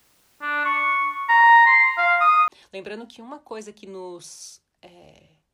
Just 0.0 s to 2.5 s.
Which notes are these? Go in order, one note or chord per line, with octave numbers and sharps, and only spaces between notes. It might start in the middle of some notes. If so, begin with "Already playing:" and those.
D4
C#6
A#5
C6
F5
D#6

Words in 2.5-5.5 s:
Lembrando que uma coisa que nos é,